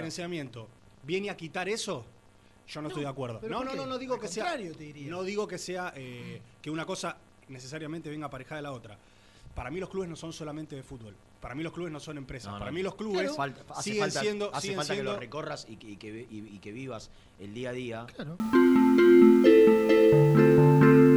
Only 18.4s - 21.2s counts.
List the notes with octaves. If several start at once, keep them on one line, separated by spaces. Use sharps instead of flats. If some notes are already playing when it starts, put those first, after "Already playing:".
Already playing: A3
C4 F4
A3
C4 F4
A3
E4 A4 C5
A3
E4 A4 C5
D3
A3 C4 F4 A4
D3
A3 C4 F4 A4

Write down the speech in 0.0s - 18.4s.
gerenciamiento viene a quitar eso, yo no, estoy de acuerdo. No, ¿por no, no, no digo Al que sea. contrario, te diría. No digo que sea eh, que una cosa necesariamente venga aparejada de la otra. Para mí los clubes no son solamente de fútbol. Para mí los clubes no son empresas. No, no, Para no. mí los clubes Falta- hace siguen falta, siendo, hace siguen falta que lo recorras y que, y que vi- y- y que vivas el día a día Claro.